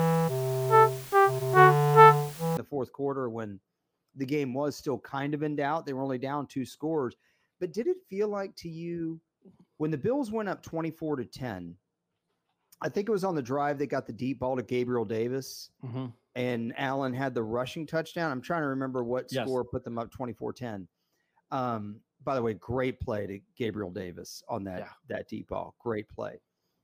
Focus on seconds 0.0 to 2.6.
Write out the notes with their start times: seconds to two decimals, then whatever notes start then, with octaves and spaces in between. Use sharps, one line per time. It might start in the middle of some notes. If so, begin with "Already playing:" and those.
Already playing: E3
0.30 C3
0.72 A4
1.13 G4
1.28 C3
1.41 C3
1.55 D3 F#4
1.96 A4
2.39 E3